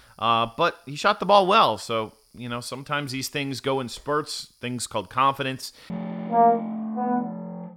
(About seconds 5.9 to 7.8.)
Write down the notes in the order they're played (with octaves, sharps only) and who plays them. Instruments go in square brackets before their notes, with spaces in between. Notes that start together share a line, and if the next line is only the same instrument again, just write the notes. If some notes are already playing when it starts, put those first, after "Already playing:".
Already playing: [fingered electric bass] F3 A3 D4
[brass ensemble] A#3
B3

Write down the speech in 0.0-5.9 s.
Uh, but he shot the ball well, so you know sometimes these things go in spurts, things called confidence.